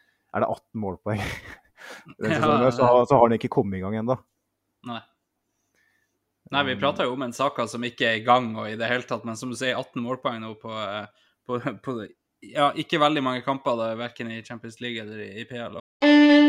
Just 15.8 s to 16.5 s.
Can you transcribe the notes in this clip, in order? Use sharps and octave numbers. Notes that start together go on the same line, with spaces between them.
D4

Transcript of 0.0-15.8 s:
er det 18 målpoeng. ja, så, har, så har han ikke kommet i gang ennå. Nei. Vi prata jo om en sak som ikke er i gang og i det hele tatt, men som du sier, 18 målpoeng nå på, eh, på, på ja, ikke veldig mange kamper, da, verken i Champions League eller i PL.